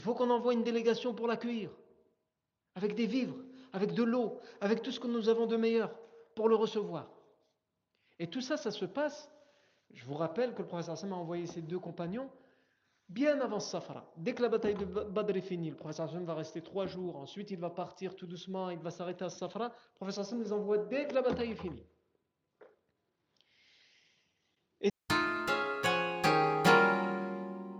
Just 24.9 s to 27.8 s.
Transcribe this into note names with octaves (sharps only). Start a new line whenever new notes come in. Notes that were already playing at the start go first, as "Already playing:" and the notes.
A3 D#4 F4
C#4 G#4 E5 F5
F3 C#5 F#5 G#5
D#3 C#4 G4 G#4
F#3 G3 A#3 C#4 F4 A#4